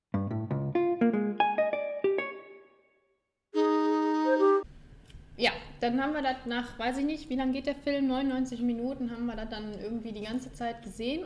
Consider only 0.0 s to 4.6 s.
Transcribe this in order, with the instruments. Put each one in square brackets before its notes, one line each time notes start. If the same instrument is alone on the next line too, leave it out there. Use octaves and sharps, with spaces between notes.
[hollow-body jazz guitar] G2
A2
C#2
F4
A#3
G#3
G#5
D#5
D5
G4
C#5
[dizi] D#4 [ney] G#4
[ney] C5
G4